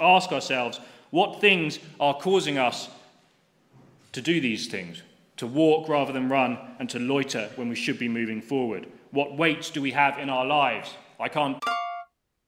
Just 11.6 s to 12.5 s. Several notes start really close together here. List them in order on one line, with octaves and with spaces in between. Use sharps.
D6 F5 C#6